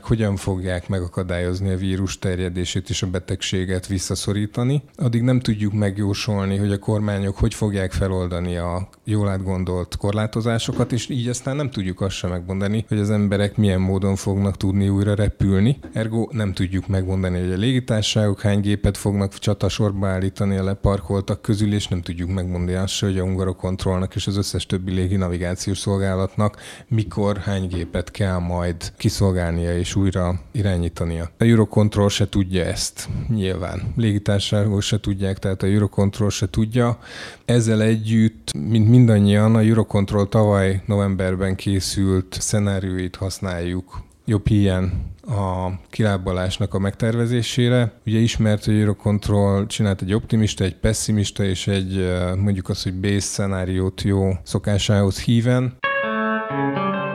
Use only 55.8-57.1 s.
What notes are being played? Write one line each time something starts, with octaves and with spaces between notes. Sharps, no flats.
C#5
A3
C#3
G3
C5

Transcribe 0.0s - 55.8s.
hogyan fogják megakadályozni a vírus terjedését és a betegséget visszaszorítani, addig nem tudjuk megjósolni, hogy a kormányok hogy fogják feloldani a jól átgondolt korlátozásokat, és így aztán nem tudjuk azt sem megmondani, hogy az emberek milyen módon fognak tudni újra repülni. Ergo nem tudjuk megmondani, hogy a légitársaságok hány gépet fognak csatasorba állítani a leparkol voltak közül, és nem tudjuk megmondani azt, hogy a Hungarokontrollnak és az összes többi légi navigációs szolgálatnak mikor, hány gépet kell majd kiszolgálnia és újra irányítania. A Eurocontrol se tudja ezt, nyilván. Légitársaságok se tudják, tehát a Eurocontrol se tudja. Ezzel együtt, mint mindannyian, a Eurocontrol tavaly novemberben készült szenárióit használjuk jobb ilyen a kilábalásnak a megtervezésére. Ugye ismert, hogy Eurocontrol csinált egy optimista, egy pessimista és egy mondjuk az, hogy base szenáriót jó szokásához híven.